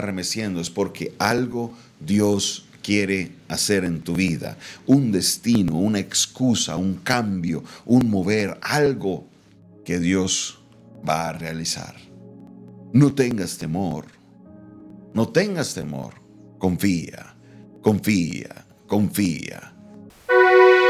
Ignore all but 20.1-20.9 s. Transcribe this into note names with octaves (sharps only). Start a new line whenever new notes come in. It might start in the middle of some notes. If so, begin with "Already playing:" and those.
F#4 B4